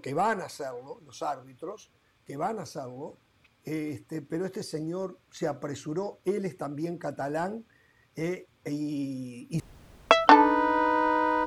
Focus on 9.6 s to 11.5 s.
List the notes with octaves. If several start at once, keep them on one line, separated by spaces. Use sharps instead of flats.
E5
D4 D#4 A4 B4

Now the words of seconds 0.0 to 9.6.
que van a hacerlo, los árbitros, que van a hacerlo, este, pero este señor se apresuró, él es también catalán, eh, y,